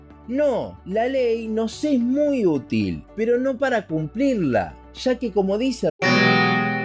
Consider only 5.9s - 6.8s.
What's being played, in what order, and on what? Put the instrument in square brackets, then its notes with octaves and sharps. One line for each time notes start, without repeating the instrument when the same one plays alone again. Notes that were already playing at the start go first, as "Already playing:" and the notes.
[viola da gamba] B2 E3 G#3 [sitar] F#3 [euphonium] G4 [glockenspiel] A6 A#6 D7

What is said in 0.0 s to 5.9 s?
No, la ley nos es muy útil, pero no para cumplirla ya que como dice